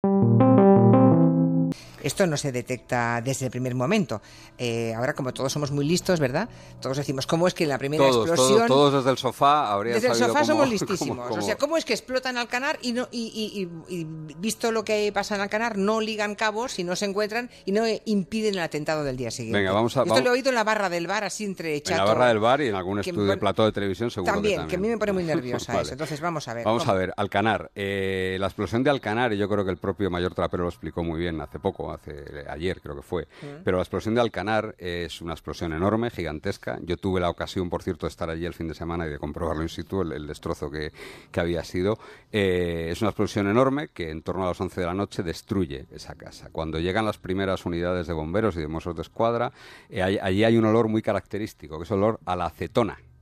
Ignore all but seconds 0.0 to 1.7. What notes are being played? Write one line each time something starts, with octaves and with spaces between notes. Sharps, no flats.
G3
A#2
C4
G3
A#2
C4
E3